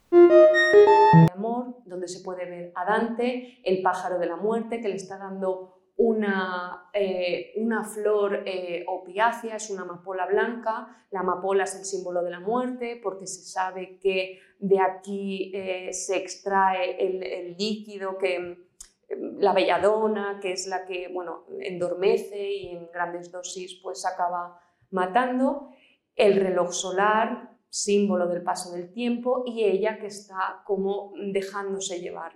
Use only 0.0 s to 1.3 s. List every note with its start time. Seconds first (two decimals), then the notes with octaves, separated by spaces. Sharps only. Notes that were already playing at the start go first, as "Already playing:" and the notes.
0.12 F4
0.30 D#5
0.54 A#6
0.73 G#4
0.87 A5
1.13 E3